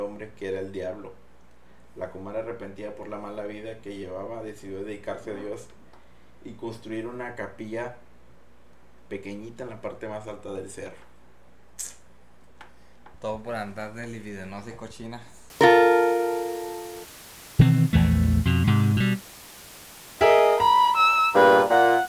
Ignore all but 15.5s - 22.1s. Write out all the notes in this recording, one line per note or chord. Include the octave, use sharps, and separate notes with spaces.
F4 A4 A#4
B2 D#3 E3 C4
A#1 E2 E3 A3
F2 B2
G#2 C3
B2 G3
G#4 A#4 D#5 E5
A#5 B5
E6
E2 G2 A#2 B4
A#2 F#5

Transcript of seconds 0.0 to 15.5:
hombre que era el diablo. La comadre arrepentida por la mala vida que llevaba decidió dedicarse a Dios y construir una capilla pequeñita en la parte más alta del cerro. Todo por andar de libidinosa y cochina.